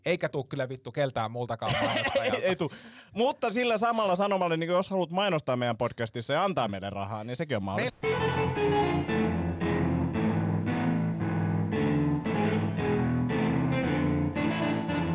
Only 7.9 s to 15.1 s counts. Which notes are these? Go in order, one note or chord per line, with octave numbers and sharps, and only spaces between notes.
F2 C3 A4
B4
A4
B4
A4
F2 D3 G#4
G#4
F4
F2 E3 A3
F2 C3 E3 G#3
G#2 E3 A3
A2 E3 B3
G#2 E3
E2 D3 A3
G#2 E3 G#3 A3
A3
E2 B2 G#3
E2 C3 E3 A3
C4
F2 D3 B3
A2 E3 D4
E4
D4
F2 E3 D4